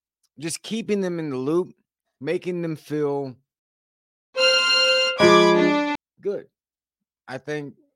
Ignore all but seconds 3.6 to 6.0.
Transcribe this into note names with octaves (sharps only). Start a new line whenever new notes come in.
C5 F6
F3 G#3 B5 D6 G#6
D4